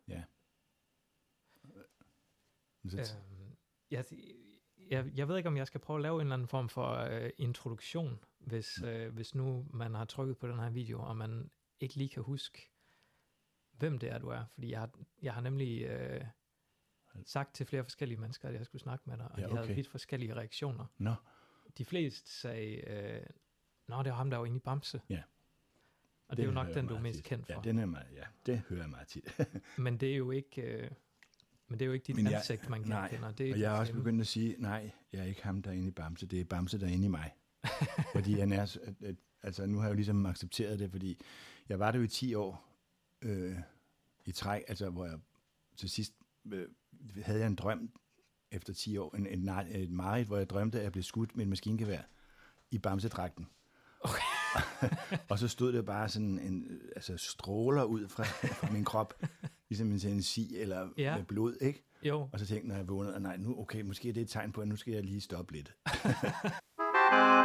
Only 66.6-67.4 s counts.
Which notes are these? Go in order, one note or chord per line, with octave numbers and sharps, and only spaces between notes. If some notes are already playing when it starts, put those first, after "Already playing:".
E4 G#4
F#4 G4 C5 G5 A5 C6
G#3 C4 C5 G#5 D6 F#6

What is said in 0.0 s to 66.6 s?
Ja. Så, Øhm, jeg, jeg, jeg ved ikke, om jeg skal prøve at lave en eller anden form for øh, introduktion, hvis, øh, hvis nu man har trykket på den her video, og man ikke lige kan huske, hvem det er, du er. Fordi jeg har, jeg har nemlig øh, sagt til flere forskellige mennesker, at jeg skulle snakke med dig, og Ja, de havde okay. vidt forskellige reaktioner. Nå, De fleste sagde, øh, Nå, det var ham, der var inde i Bamse. Ja. Og det er jo den nok den, du er mest tit. kendt for. Ja, den er meget, ja, det hører jeg meget tit. Men det er jo ikke... Øh, men det er jo ikke dit Men jeg- ansigt, man nej, genkender. Det er og jeg har din også begyndt at sige, nej, jeg er ikke ham, der er inde i Bamse, det er Bamse, der er inde i mig. fordi han er, altså nu har jeg jo ligesom accepteret det, fordi jeg var der jo i 10 år øh, i træk, altså hvor jeg til sidst øh, havde jeg en drøm efter 10 år, en, en, en, et mareridt, hvor jeg drømte, at jeg blev skudt med en maskingevær i Bamse-dragten. Okay. og så stod det bare sådan en, altså stråler ud fra, fra min krop, ligesom en, en si eller Ja. med blod, ikke? Jo, Og så tænkte jeg, når jeg vågnede, nej, nu, okay, måske er det et tegn på, at nu skal jeg lige stoppe lidt.